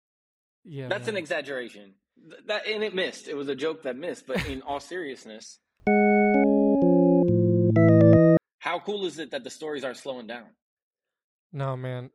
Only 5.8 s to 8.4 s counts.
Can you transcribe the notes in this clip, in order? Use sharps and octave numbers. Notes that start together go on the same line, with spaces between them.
G#3 F#5
C#4
F3
A2
E3 E5
D#5
D5
D#5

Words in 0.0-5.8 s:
Yeah. That's man. an exaggeration. That and it missed. It was a joke that missed, but in all seriousness,